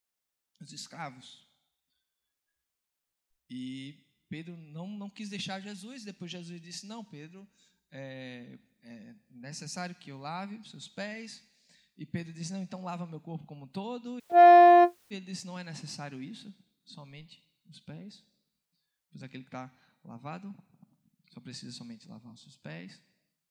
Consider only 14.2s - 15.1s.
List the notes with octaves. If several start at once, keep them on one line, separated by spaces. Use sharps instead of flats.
F4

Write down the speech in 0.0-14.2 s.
os escravos. E Pedro não, não quis deixar Jesus. Depois Jesus disse: Não, Pedro, é, é necessário que eu lave os seus pés. E Pedro disse: Não, então lava meu corpo como um todo.